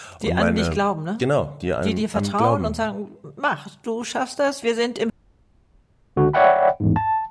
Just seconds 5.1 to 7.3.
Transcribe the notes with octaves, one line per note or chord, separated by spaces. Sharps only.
C#2 D3 F#4
C#5 D5 E5 F#5 G5 B5
A1 E2 G#2
A5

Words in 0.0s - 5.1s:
Die und an meine, dich glauben, ne? Genau, die, an, die dir vertrauen und sagen, mach, du schaffst das, wir sind im